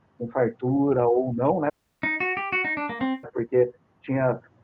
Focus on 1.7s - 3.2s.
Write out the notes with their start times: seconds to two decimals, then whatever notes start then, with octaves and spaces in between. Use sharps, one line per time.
2.03 D#4
2.20 F#4
2.37 G4
2.52 F#4
2.65 D#4
2.77 D4
2.89 A#3
3.01 C4